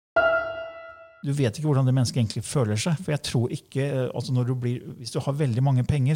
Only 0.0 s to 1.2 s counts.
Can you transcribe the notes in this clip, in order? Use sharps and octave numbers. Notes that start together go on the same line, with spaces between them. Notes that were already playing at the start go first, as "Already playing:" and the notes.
E5 F6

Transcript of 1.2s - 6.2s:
du vet ikke hvordan det mennesket egentlig føler seg. For jeg tror ikke, eh, altså når du blir, Hvis du har veldig mange penger,